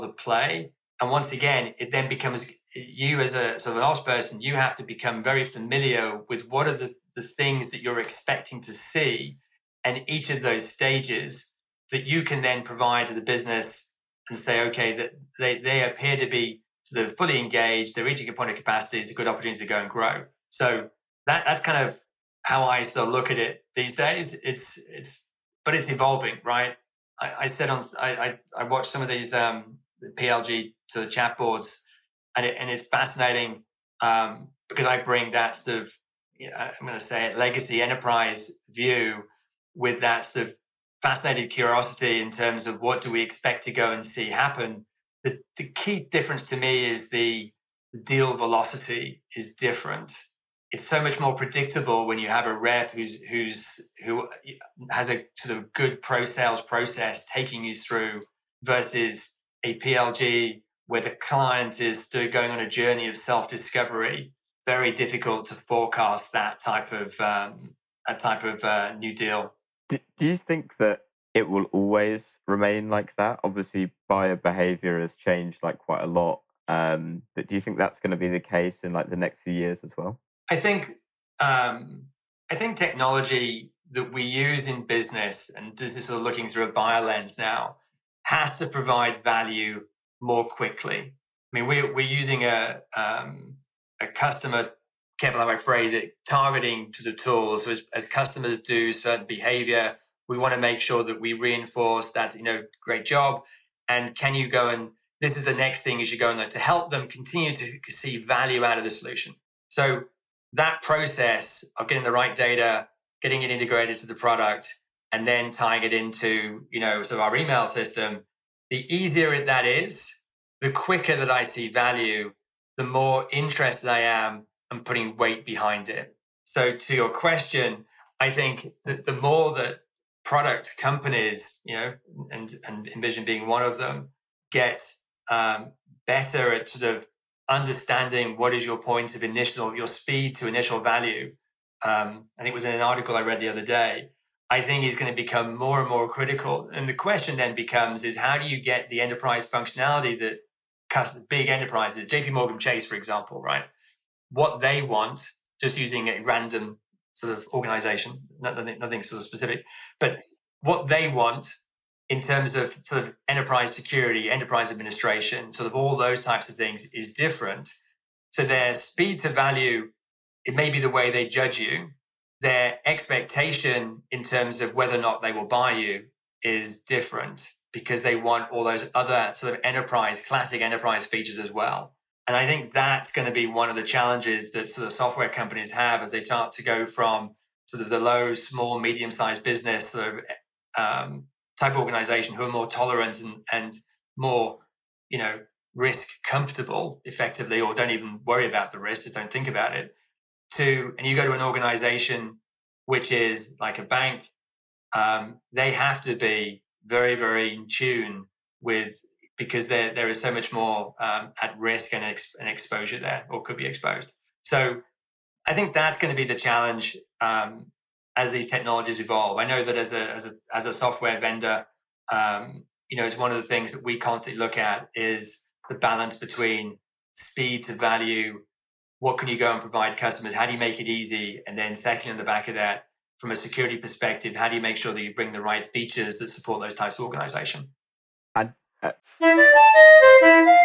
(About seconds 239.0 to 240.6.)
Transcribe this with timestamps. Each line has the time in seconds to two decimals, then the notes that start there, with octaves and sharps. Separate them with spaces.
239.21 E4
239.37 D5
239.55 A5
239.74 D#5
240.01 C5
240.21 E4
240.45 F5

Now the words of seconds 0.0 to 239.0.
the play. And once again, it then becomes you as a sort of an ops person, you have to become very familiar with what are the, the things that you're expecting to see. And each of those stages that you can then provide to the business and say, okay, that they, they appear to be sort of fully engaged, they're reaching a point of capacity, it's a good opportunity to go and grow. So that that's kind of how I still look at it these days. It's it's but it's evolving, right? I, I said on I, I, I watched some of these um, PLG to the chat boards, and it, and it's fascinating um, because I bring that sort of I'm going to say it legacy enterprise view with that sort of fascinated curiosity in terms of what do we expect to go and see happen. The, the key difference to me is the, deal velocity is different. It's so much more predictable when you have a rep who's who's who has a sort of good pro sales process taking you through versus a PLG where the client is still going on a journey of self discovery. Very difficult to forecast that type of um, a type of uh, new deal. Do, do you think that it will always remain like that? Obviously, buyer behavior has changed like quite a lot. Um, but do you think that's going to be the case in like the next few years as well? I think um, I think technology that we use in business, and this is sort of looking through a buyer lens now, has to provide value more quickly. I mean, we're we're using a um, a customer careful how I phrase it, targeting to the tools. So as, as customers do certain behavior, we want to make sure that we reinforce that, you know, great job. And can you go and this is the next thing you should go and to help them continue to see value out of the solution. So that process of getting the right data, getting it integrated to the product, and then tying it into, you know, sort of our email system, the easier that is, the quicker that I see value, the more interested I am and putting weight behind it. So to your question, I think that the more that product companies, you know, and, and InVision being one of them, get um, better at sort of understanding what is your point of initial, your speed to initial value. Um, I think it was in an article I read the other day. I think is going to become more and more critical. And the question then becomes is how do you get the enterprise functionality that big enterprises, JP Morgan Chase, for example, right? What they want, just using a random sort of organization, nothing, nothing sort of specific, but what they want in terms of sort of enterprise security, enterprise administration, sort of all those types of things is different. So their speed to value, it may be the way they judge you. Their expectation in terms of whether or not they will buy you is different because they want all those other sort of enterprise, classic enterprise features as well. And I think that's going to be one of the challenges that sort of software companies have as they start to go from sort of the low, small, medium sized business sort of, um, type organization who are more tolerant and, and more, you know, risk comfortable effectively, or don't even worry about the risk, just don't think about it. To, and you go to an organization which is like a bank, um, they have to be very, very in tune with because there there is so much more um, at risk and, ex- and exposure there, or could be exposed. So I think that's going to be the challenge um, as these technologies evolve. I know that as a as a as a software vendor, um, you know, it's one of the things that we constantly look at is the balance between speed to value. What can you go and provide customers? How do you make it easy? And then second, on the back of that, from a security perspective, how do you make sure that you bring the right features that support those types of organization? Uh,